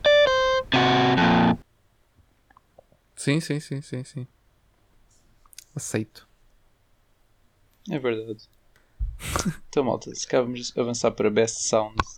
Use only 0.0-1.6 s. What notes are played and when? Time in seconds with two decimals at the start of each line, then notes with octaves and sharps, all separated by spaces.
0.06 D5
0.27 C5
0.74 C3 F#4
1.17 F2 A#2